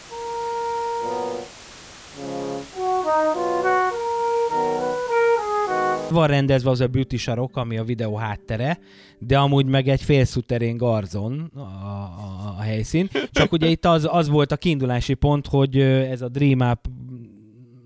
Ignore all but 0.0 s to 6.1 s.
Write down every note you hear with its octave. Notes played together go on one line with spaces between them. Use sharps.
A#4
A#2 F#3 B3
C#3 F3 G#3
F#4
D#4
B2 F#3 B3 F4
F#4
A#4
D#3 F#3 B3 A#4
B4
A#4
G#4
D#3 G#3 B3 F#4